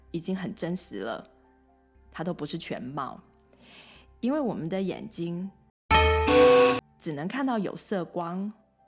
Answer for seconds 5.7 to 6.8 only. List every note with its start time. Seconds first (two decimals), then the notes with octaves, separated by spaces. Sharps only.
5.91 D#2 A4 D#5
6.28 C3 D4 F#4 B4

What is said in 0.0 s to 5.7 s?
已经很真实了，它都不是全貌，因为我们的眼睛